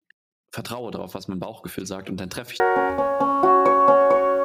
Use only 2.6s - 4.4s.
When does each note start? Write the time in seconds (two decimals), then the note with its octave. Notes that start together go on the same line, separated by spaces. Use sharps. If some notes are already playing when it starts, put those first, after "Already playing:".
Already playing: F#4 A#4 C#5
2.76 C#4
2.98 C#4
3.20 C#4
3.43 F#4
3.65 C#5
3.88 C#4
4.10 C#5